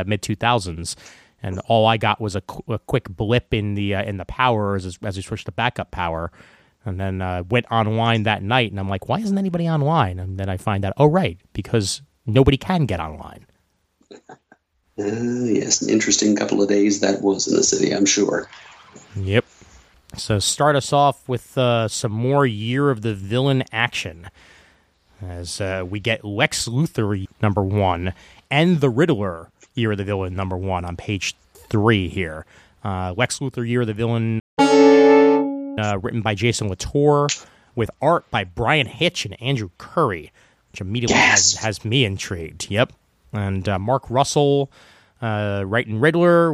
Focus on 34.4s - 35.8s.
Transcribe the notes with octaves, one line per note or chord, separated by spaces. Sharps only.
D3 C#4 D4 A4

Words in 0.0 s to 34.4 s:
mid 2000s, and all I got was a, qu- a quick blip in the uh, in the power as as we switched to backup power. And then uh, went online that night, and I'm like, why isn't anybody online? And then I find out, oh, right, because nobody can get online. Uh, yes, an interesting couple of days that was in the city, I'm sure. Yep. So start us off with uh, some more Year of the Villain action, as uh, we get Lex Luthor number one and the Riddler Year of the Villain number one on page three here. Uh, Lex Luthor Year of the Villain,